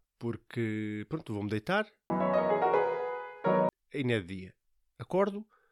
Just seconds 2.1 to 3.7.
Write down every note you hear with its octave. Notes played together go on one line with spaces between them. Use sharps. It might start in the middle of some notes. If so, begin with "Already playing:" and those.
Already playing: F#2 E3 B3 D#4
C#5 E5
D#5
A#4 C#5
G#4
F#4 A#4
G#4 B4
F#3 B3 D#4 A#4 C#5